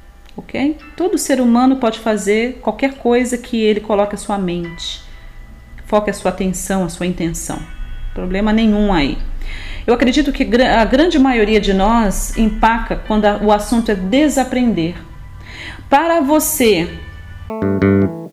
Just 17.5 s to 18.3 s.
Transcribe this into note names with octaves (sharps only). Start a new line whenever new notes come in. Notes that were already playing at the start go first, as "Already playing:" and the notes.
Already playing: A3
G2
G2
E3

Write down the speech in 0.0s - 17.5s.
ok? Todo ser humano pode fazer qualquer coisa que ele coloque a sua mente, foque a sua atenção, a sua intenção. Problema nenhum aí. Eu acredito que a grande maioria de nós empaca quando o assunto é desaprender. Para você